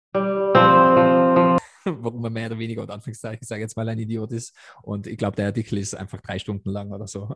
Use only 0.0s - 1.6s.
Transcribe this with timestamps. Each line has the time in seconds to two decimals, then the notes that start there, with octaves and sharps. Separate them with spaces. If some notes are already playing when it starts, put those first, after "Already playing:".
0.14 G3
0.55 F3 C4
0.97 F3
1.36 F3